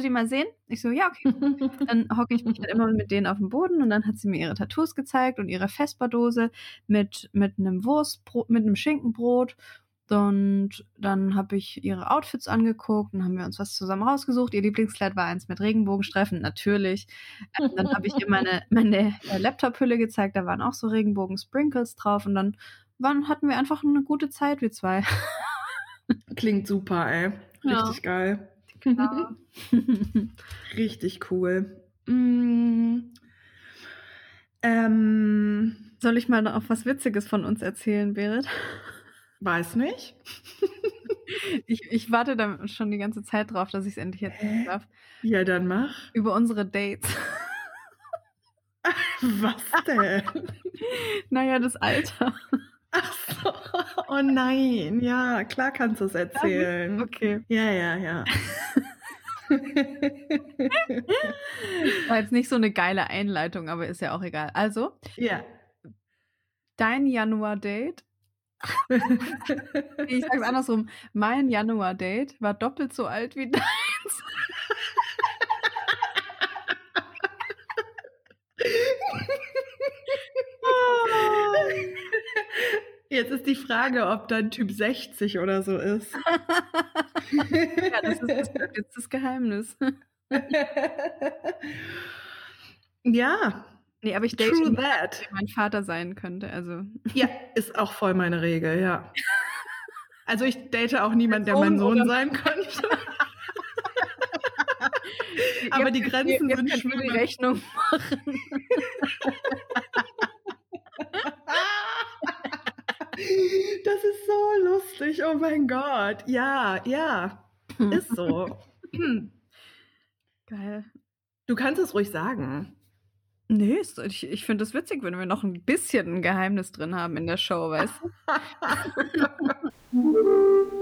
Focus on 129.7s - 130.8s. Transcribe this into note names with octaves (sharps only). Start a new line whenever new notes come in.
B3
D#4
A4
G4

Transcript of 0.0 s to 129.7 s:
du die mal sehen? Ich so, ja, okay. dann hocke ich mich halt immer mit denen auf dem Boden und dann hat sie mir ihre Tattoos gezeigt und ihre Vesperdose mit, mit einem Wurstbrot, mit einem Schinkenbrot und dann habe ich ihre Outfits angeguckt und haben wir uns was zusammen rausgesucht. Ihr Lieblingskleid war eins mit Regenbogenstreifen, natürlich. Ähm, dann habe ich ihr meine, meine äh, Laptop-Hülle gezeigt, da waren auch so Regenbogen-Sprinkles drauf und dann waren, hatten wir einfach eine gute Zeit, wir zwei. Klingt super, ey. Richtig ja. geil. Genau. Richtig cool. Mm. Ähm, Soll ich mal noch was Witziges von uns erzählen, Berit? Weiß nicht. ich, ich warte da schon die ganze Zeit drauf, dass ich es endlich erzählen darf. Ja, dann mach. Über unsere Dates. Was denn? naja, das Alter. Ach so. Oh nein. Ja, klar kannst du es erzählen. Okay. Ja, ja, ja. War jetzt nicht so eine geile Einleitung, aber ist ja auch egal. Also, ja. Dein Januar-Date ich sag's andersrum. Mein Januar-Date war doppelt so alt wie deins. Jetzt ist die Frage, ob dein Typ 60 oder so ist. ja, das ist jetzt das Geheimnis. ja, Nee, aber ich date True nicht, that. wer mein Vater sein könnte. Also. Ja, ist auch voll meine Regel, ja. Also ich date auch niemanden, der mein Sohn sein könnte. Aber die Grenzen jetzt sind könnt ihr die schwimmen. Rechnung machen. Das ist so lustig, oh mein Gott. Ja, ja, ist so. Geil. Du kannst es ruhig sagen. Nee, ich, ich finde es witzig, wenn wir noch ein bisschen ein Geheimnis drin haben in der Show, weißt du?